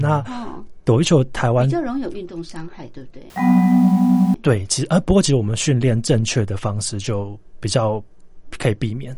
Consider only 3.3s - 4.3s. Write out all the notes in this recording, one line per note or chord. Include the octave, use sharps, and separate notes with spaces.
F#3 G3 B3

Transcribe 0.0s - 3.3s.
那躲避球台湾比较容易有运动伤害，对不对？